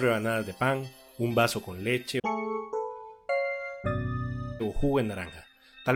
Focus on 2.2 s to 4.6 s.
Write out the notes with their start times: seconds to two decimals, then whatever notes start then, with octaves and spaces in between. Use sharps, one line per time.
2.24 A3 G#4 A4 C#6 C#7
2.73 A4 B4
3.29 C#5 F5 F6 C7
3.84 G#1 F#2 B2 D5 D#6 A6